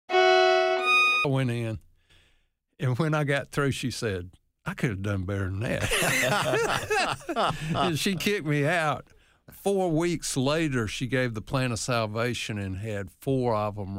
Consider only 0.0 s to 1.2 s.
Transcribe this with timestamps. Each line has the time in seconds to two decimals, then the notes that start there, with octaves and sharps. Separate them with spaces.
0.10 F#4 E5
0.80 D#6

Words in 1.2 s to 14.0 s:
went in. And when I got through, she said, I could have done better than that. and she kicked me out. Four weeks later, she gave the plan of salvation and had four of them